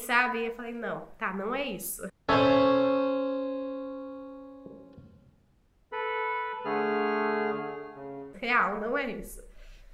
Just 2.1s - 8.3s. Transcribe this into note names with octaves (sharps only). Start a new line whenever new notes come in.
C#4 A4 C5 C#5 E5
A4 B4 B5
D3 A3 G#4 F6
C#3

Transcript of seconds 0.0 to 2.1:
sabe? E eu falei, não, tá, não é isso.